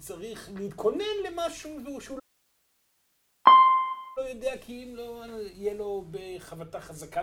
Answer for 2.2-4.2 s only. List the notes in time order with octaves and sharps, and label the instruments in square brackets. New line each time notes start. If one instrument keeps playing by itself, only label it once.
[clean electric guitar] C6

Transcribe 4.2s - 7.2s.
לא יודע כי אם לא יהיה לו בחבטה חזקה